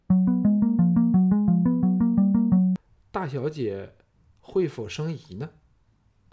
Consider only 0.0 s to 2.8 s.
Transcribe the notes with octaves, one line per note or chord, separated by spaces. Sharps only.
F#3
B3
G#3
A#3
F3
A#3
F#3
G#3
F3
B3
F#3
A#3
G3
A#3
F#3